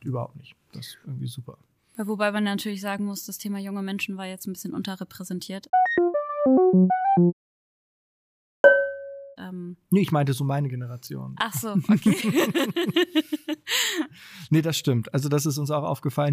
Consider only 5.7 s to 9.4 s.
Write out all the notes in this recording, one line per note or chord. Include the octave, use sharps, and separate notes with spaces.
F#5
A#6
F4
D5
D5
C4
F#4
F#3
F#5
G5
F3
C#5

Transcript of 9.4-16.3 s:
Ähm nee, ich meinte so meine Generation. Ach so, okay. nee, das stimmt. Also das ist uns auch aufgefallen.